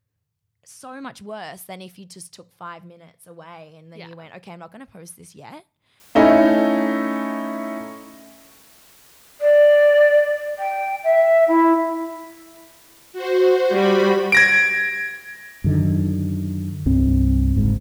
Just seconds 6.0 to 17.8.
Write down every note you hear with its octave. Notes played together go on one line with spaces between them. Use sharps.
A3 C#4 D#4 E4
D5
G5
E5
E4
F#4 C5
G3 F#4 C5 B5
G#6 A#6 D7
F#2 D3 D#3
C2 G2 C4
F#1 G#2